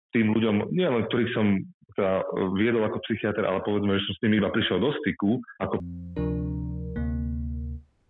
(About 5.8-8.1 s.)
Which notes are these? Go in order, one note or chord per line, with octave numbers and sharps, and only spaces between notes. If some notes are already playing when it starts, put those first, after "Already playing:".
Already playing: F2 F3 C4
D2 C3 F3 D4 A#4
D2 C3 A#3